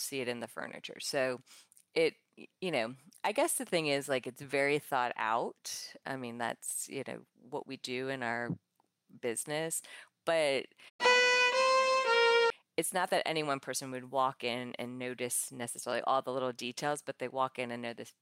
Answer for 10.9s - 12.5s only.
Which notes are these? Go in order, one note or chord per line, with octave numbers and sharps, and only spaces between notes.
B4
C5
A#4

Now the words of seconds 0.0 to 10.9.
see it in the furniture. So it, you know, I guess the thing is like it's very thought out. I mean, that's, you know, what we do in our business, but